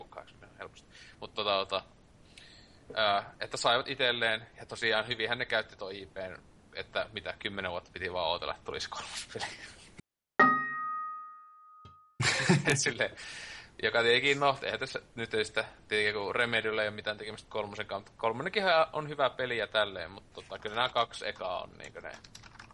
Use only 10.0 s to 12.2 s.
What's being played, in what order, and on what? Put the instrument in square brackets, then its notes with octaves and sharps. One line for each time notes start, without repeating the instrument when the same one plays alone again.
[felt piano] D#6 A#6